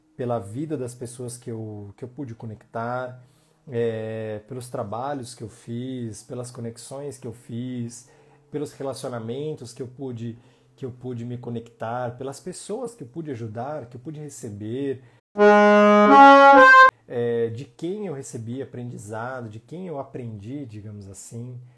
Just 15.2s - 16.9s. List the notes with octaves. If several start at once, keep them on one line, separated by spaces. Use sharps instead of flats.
G#3
C#4
C5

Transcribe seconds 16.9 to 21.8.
é, de quem eu recebi aprendizado, de quem eu aprendi, digamos assim,